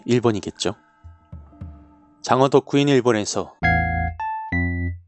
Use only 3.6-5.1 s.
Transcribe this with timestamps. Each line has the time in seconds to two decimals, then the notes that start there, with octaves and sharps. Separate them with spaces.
3.62 A1 E2 F5 F#5 G#6 C7
4.20 A5
4.52 F2 B6